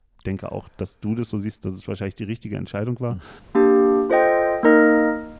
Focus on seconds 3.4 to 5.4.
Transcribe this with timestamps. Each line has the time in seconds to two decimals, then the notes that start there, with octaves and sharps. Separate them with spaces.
3.55 A#3 D4 G4
4.10 F4 A4 C5 D#5 G5
4.63 A#3 D#4 A#4 D#5